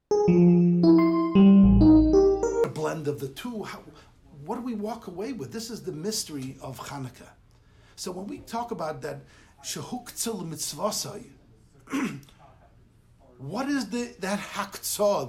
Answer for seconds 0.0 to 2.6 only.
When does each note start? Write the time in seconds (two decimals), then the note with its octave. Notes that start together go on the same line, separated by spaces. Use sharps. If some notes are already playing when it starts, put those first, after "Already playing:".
0.11 G#4
0.28 F3
0.83 E4
0.98 C6
1.35 G3
1.63 A1
1.81 D#4
2.13 G4
2.43 A#4